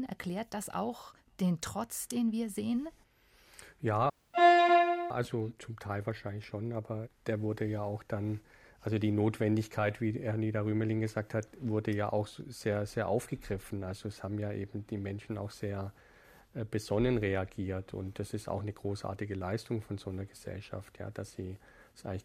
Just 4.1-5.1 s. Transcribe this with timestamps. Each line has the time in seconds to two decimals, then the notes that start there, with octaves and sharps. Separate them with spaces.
4.36 F4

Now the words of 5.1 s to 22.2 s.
also zum Teil wahrscheinlich schon, aber der wurde ja auch dann, also die Notwendigkeit, wie Herr Niederrümeling gesagt hat, wurde ja auch sehr, sehr aufgegriffen. Also es haben ja eben die Menschen auch sehr äh, besonnen reagiert und das ist auch eine großartige Leistung von so einer Gesellschaft, ja, dass sie es eigentlich